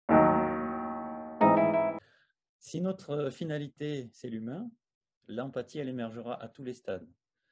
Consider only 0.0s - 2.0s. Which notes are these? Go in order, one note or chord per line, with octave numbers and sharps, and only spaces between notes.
D#2 D#3 F#3
G#2 E3 C4 D#4
E4
E4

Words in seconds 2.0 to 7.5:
Si notre finalité, c'est l'humain, l'empathie, elle émergera à tous les stades,